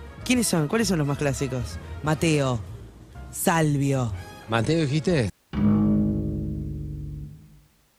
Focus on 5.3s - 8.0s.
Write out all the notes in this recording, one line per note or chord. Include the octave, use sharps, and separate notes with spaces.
G#1 D2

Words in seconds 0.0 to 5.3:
¿Quiénes son? ¿Cuáles son los más clásicos? Mateo, Salvio. ¿Mateo dijiste?